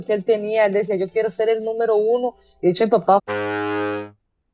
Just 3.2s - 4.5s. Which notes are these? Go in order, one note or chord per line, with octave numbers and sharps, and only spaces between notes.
G#2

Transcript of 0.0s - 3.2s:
que él tenía, él decía yo quiero ser el número uno, de hecho mi papá